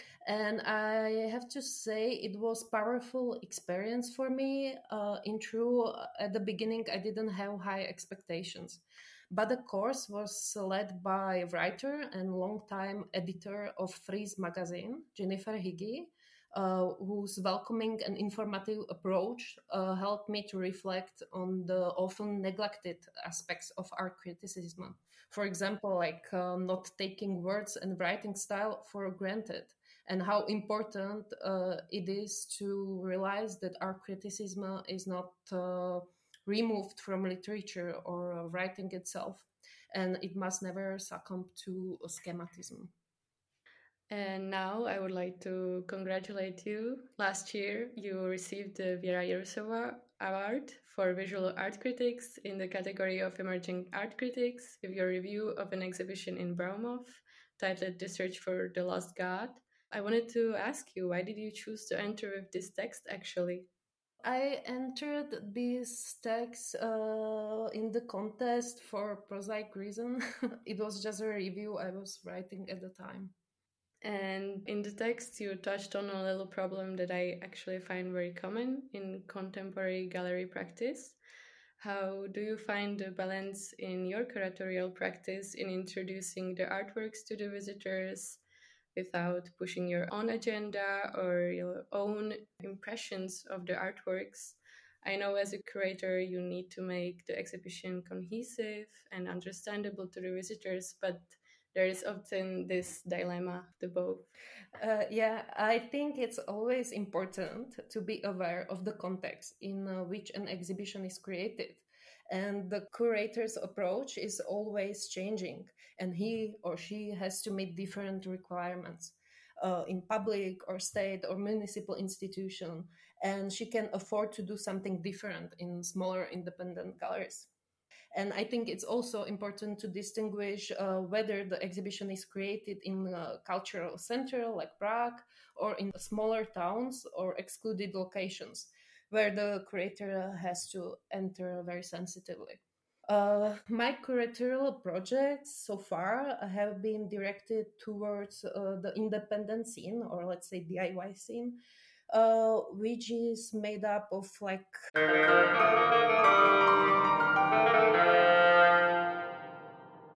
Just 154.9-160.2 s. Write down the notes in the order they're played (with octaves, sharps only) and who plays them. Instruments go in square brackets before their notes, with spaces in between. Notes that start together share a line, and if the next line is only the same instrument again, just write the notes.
[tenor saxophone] D#3 [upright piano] G6
[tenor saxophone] F3
D#3
[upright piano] G6
[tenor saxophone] F3 [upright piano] F6
[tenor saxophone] F3
A#3
[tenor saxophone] A3 [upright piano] D#6
[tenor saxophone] A#3
A#3
A3
[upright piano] D#6
[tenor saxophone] G3 [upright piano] D6
[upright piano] D#6
D6
A#5
C6
D6
A#5
F6
G5
[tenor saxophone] A3
A#3
A3
F3